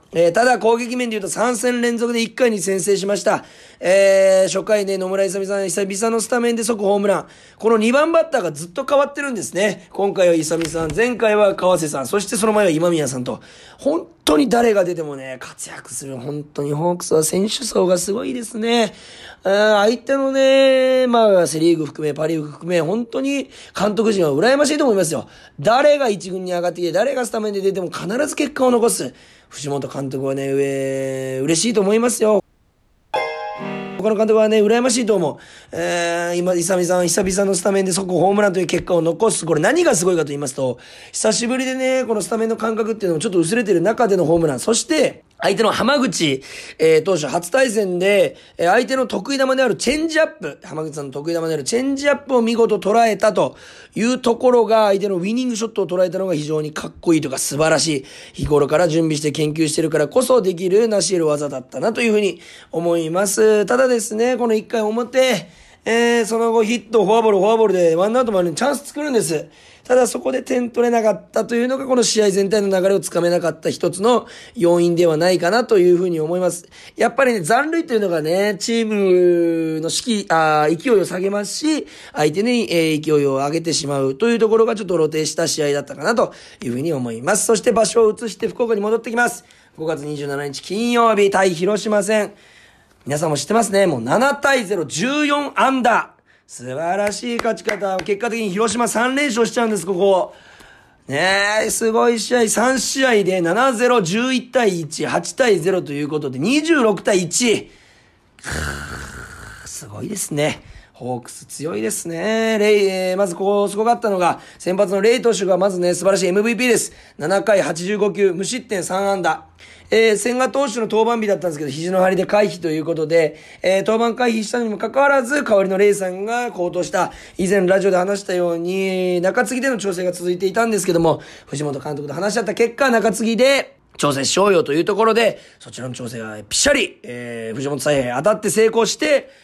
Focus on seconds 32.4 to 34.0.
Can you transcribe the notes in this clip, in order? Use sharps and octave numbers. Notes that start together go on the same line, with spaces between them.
A#4 C5 D#5 G5 G#5 C7
D#3 G3 B3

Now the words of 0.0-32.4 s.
えー、ただ攻撃面で言うと3戦連続で1回に先制しました。えー、初回ね、野村勇さん、久々のスタメンで即ホームラン。この2番バッターがずっと変わってるんですね。今回は勇さん、前回は川瀬さん、そしてその前は今宮さんと。本当に誰が出てもね、活躍する。本当にホークスは選手層がすごいですね。相手のね、まあ、セリーグ含め、パリーグ含め、本当に監督陣は羨ましいと思いますよ。誰が一軍に上がってきて、誰がスタメンで出ても必ず結果を残す。藤本監督はね、上、嬉しいと思いますよ。